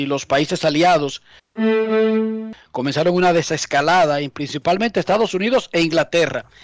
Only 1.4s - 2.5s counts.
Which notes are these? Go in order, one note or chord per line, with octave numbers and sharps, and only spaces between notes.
A3
A3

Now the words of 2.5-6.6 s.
comenzaron una desescalada, y principalmente Estados Unidos e Inglaterra,